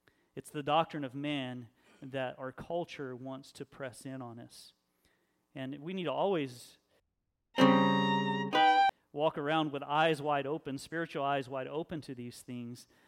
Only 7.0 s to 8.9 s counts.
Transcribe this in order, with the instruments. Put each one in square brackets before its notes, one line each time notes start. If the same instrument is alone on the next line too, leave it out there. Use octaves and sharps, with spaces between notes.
[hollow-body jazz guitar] C#3 G3 C4 [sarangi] A#5
[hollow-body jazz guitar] D#4 B4 [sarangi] G5